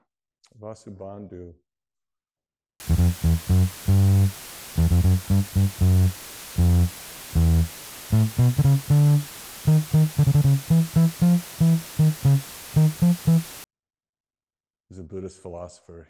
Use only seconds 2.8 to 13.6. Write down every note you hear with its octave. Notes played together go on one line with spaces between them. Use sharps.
E2
F2
E2
F#2
G2
E2
F2
F#2
G2
G2
F#2
F2
E2
A2
B2
D3
C#3
D3
D#3
D#3
D3
C#3
D3
C#3
E3
E3
F3
E3
D#3
C#3
D#3
F3
E3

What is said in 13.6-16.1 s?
is a Buddhist philosopher.